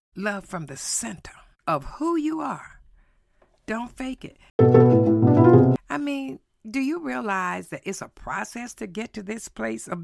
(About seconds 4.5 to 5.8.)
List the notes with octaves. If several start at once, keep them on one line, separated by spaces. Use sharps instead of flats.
B2 A4
B2 A4
B4
A2
A2
B2
D4
B2 E4
F4
C3 G#4